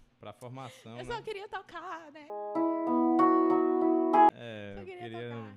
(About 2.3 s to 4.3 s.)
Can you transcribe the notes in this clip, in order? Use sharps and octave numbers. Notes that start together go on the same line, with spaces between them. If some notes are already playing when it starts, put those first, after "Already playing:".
Already playing: G#3
E4
B3
F#3 F#4
F#3
E4
E4 G#4